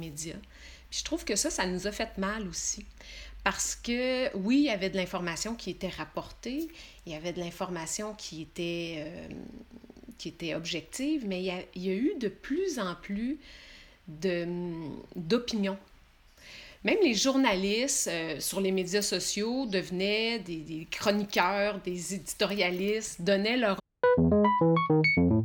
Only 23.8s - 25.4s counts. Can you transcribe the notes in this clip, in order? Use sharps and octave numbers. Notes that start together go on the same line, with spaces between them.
B4
E2
G#3
B5
E3
C#6
D#3
C#7
F2
A2